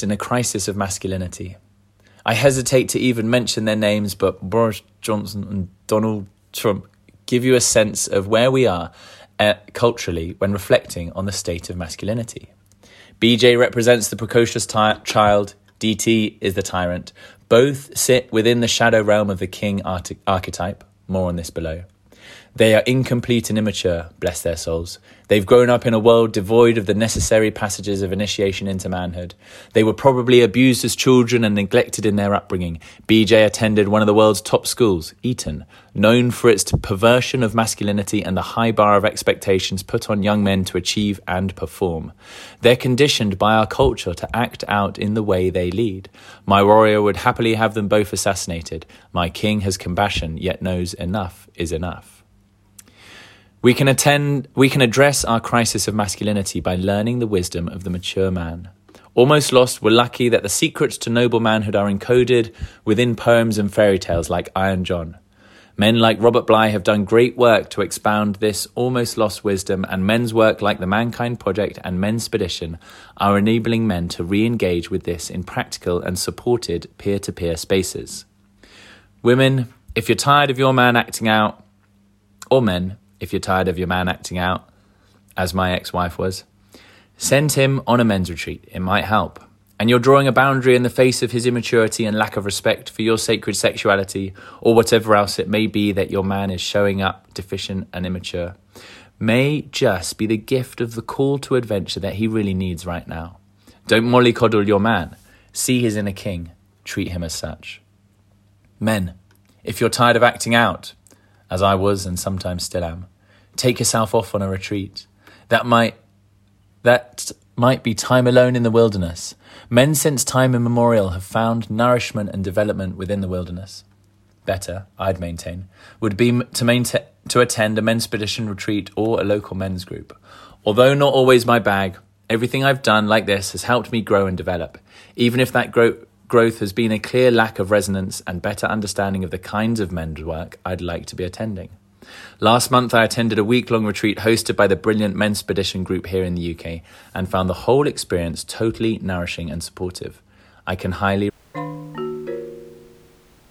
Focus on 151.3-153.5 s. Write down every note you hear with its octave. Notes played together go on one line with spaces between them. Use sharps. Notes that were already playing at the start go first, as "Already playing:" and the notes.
D#3 D4 B4 F5 B5 C6
A#3 F#4
F4 A#4 C5 C#5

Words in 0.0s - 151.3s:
in a crisis of masculinity. I hesitate to even mention their names, but Boris Johnson and Donald Trump give you a sense of where we are uh, culturally when reflecting on the state of masculinity. BJ represents the precocious ty- child, DT is the tyrant. Both sit within the shadow realm of the king archetype. More on this below. They are incomplete and immature, bless their souls. They've grown up in a world devoid of the necessary passages of initiation into manhood. They were probably abused as children and neglected in their upbringing. BJ attended one of the world's top schools, Eton, known for its perversion of masculinity and the high bar of expectations put on young men to achieve and perform. They're conditioned by our culture to act out in the way they lead. My warrior would happily have them both assassinated. My king has compassion, yet knows enough is enough. We can attend, we can address our crisis of masculinity by learning the wisdom of the mature man. Almost Lost were lucky that the secrets to noble manhood are encoded within poems and fairy tales like Iron John. Men like Robert Bly have done great work to expound this almost lost wisdom, and men's work like the Mankind Project and Men's Expedition are enabling men to re engage with this in practical and supported peer to peer spaces. Women, if you're tired of your man acting out, or men, if you're tired of your man acting out, as my ex wife was. Send him on a men's retreat, it might help. And you're drawing a boundary in the face of his immaturity and lack of respect for your sacred sexuality, or whatever else it may be that your man is showing up deficient and immature, may just be the gift of the call to adventure that he really needs right now. Don't mollycoddle your man. See his inner king. Treat him as such. Men, if you're tired of acting out, as I was and sometimes still am, take yourself off on a retreat. That might that might be time alone in the wilderness. Men since time immemorial have found nourishment and development within the wilderness. Better, I'd maintain, would be to maintain to attend a men's expedition retreat or a local men's group. Although not always my bag, everything I've done like this has helped me grow and develop, even if that grow, growth has been a clear lack of resonance and better understanding of the kinds of men's work I'd like to be attending. Last month, I attended a week long retreat hosted by the brilliant Men's Expedition group here in the UK and found the whole experience totally nourishing and supportive. I can highly